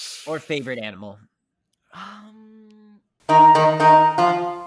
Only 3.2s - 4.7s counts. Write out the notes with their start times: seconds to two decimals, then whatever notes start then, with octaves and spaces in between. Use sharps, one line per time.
3.29 D#3 D#4 A#5
3.55 D#3 D#4
3.80 D#3 D#4 A#5
4.18 F3 F4